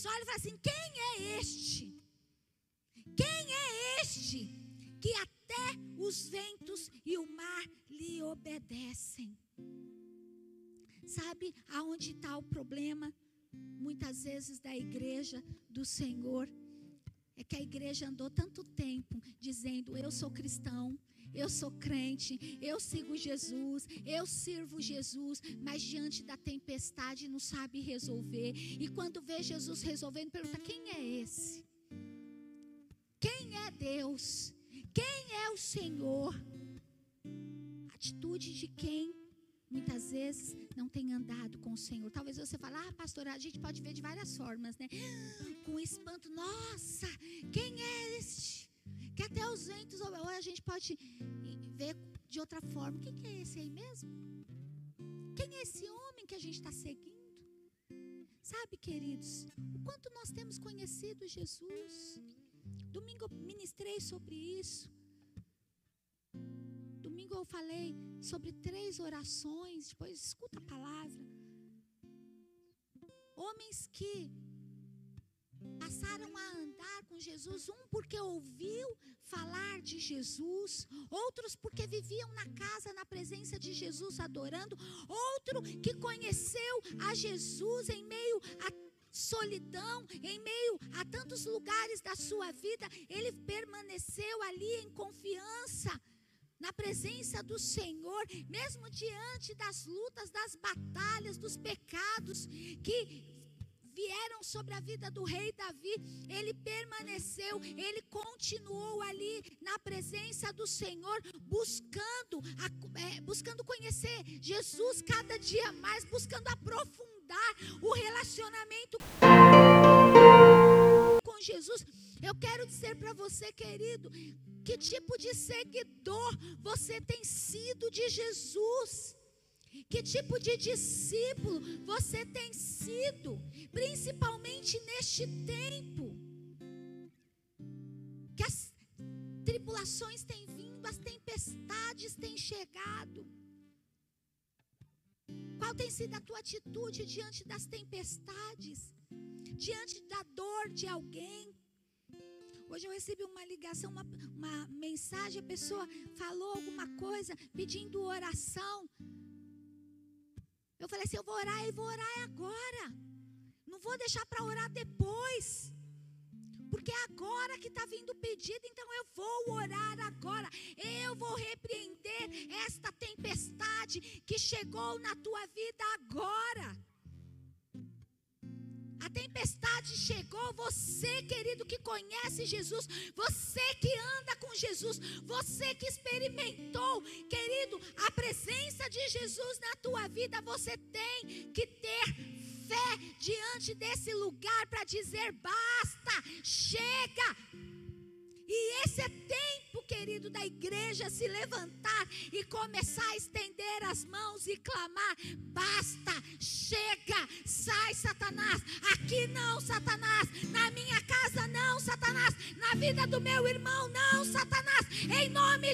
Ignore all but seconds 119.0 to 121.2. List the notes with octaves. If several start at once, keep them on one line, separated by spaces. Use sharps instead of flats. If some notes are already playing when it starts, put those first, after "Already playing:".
A#2 F3 A#3 C5
D5
C5
A#2 F3 A#3 A#4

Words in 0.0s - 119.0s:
olham e falam assim: quem é este? Quem é este que até os ventos e o mar lhe obedecem? Sabe aonde está o problema? Muitas vezes da igreja do Senhor. É que a igreja andou tanto tempo dizendo: Eu sou cristão, eu sou crente, eu sigo Jesus, eu sirvo Jesus, mas diante da tempestade não sabe resolver. E quando vê Jesus resolvendo, pergunta: quem é esse? Quem é Deus? Quem é o Senhor? Atitude de quem muitas vezes não tem andado com o Senhor. Talvez você fale, ah, pastor, a gente pode ver de várias formas, né? Com espanto, nossa, quem é este? Que até os ventos, ou a gente pode ver de outra forma. Quem é esse aí mesmo? Quem é esse homem que a gente está seguindo? Sabe, queridos, o quanto nós temos conhecido Jesus. Domingo eu ministrei sobre isso falei sobre três orações, depois escuta a palavra. Homens que passaram a andar com Jesus, um porque ouviu falar de Jesus, outros porque viviam na casa, na presença de Jesus, adorando, outro que conheceu a Jesus em meio a solidão, em meio a tantos lugares da sua vida, ele permaneceu ali em confiança na presença do Senhor, mesmo diante das lutas, das batalhas, dos pecados que vieram sobre a vida do rei Davi, ele permaneceu, ele continuou ali na presença do Senhor, buscando, é, buscando conhecer Jesus cada dia mais, buscando aprofundar o relacionamento